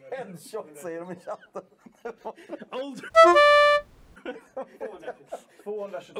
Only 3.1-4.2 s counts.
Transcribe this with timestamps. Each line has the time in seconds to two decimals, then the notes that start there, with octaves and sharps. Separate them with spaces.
3.16 E5
3.25 F4
3.35 D5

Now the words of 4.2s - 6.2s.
222.